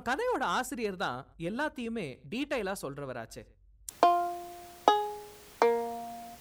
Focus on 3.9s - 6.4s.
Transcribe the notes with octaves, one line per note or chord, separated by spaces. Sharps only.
F4
G#4
A#3